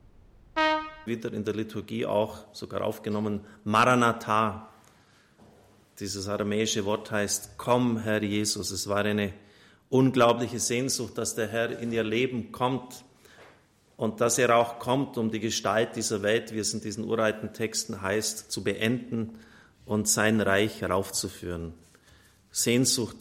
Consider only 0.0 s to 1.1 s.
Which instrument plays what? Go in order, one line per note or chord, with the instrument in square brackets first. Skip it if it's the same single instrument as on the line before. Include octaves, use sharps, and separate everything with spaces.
[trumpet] D#4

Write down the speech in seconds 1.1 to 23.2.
wieder in der Liturgie auch, sogar aufgenommen, Maranatha. Dieses aramäische Wort heißt, komm, Herr Jesus. Es war eine unglaubliche Sehnsucht, dass der Herr in ihr Leben kommt und dass er auch kommt, um die Gestalt dieser Welt, wie es in diesen uralten Texten heißt, zu beenden und sein Reich heraufzuführen. Sehnsucht,